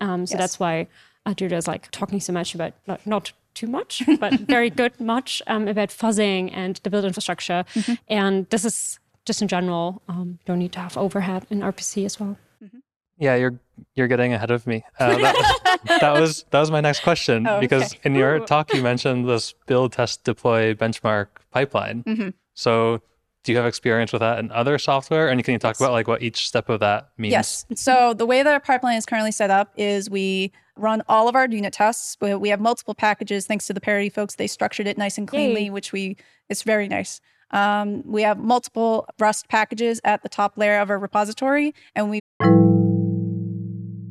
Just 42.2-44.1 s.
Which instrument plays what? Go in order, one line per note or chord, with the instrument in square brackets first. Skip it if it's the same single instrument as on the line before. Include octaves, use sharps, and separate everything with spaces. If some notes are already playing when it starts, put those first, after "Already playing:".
[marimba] A2 F3 G3 E4 B4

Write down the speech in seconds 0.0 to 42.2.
Um, so Yes. that's why Deirdre is like talking so much about not, not too much, but very good much um, about fuzzing and the build infrastructure. And this is just in general, um, you don't need to have overhead in RPC as well. Mm-hmm. yeah, you're you're getting ahead of me. Uh, that, that was that was my next question Oh, because okay. in your talk you mentioned this build, test, deploy, benchmark pipeline. Mm-hmm. So do you have experience with that in other software? And can you talk about like what each step of that means? Yes. So the way that our pipeline is currently set up is we run all of our unit tests. We we have multiple packages. Thanks to the Parity folks, they structured it nice and cleanly, Yay. which we it's very nice. Um, we have multiple Rust packages at the top layer of our repository, and we